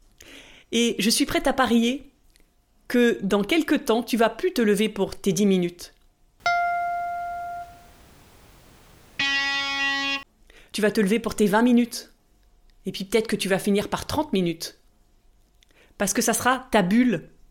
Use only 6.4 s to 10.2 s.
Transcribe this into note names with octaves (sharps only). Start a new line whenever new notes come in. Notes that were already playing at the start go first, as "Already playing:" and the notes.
F5
C#4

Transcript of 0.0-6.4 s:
Et je suis prête à parier que dans quelques temps, tu vas plus te lever pour tes 10 minutes.